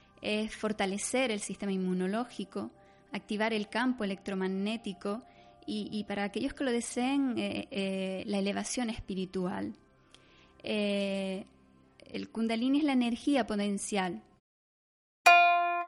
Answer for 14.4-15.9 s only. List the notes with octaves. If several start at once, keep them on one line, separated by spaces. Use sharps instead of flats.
F4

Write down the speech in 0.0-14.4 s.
es fortalecer el sistema inmunológico, activar el campo electromagnético y, para aquellos que lo deseen, la elevación espiritual. El kundalini es la energía potencial